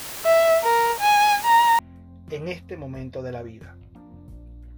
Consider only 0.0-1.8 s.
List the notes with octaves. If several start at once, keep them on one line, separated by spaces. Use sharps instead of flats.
E5
A#4
G#5
A#5